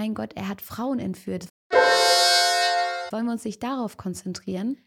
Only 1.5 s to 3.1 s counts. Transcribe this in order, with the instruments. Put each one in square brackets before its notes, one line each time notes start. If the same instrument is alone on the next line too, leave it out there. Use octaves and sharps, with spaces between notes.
[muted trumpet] F#4 [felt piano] A4 C5 A5 [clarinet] F5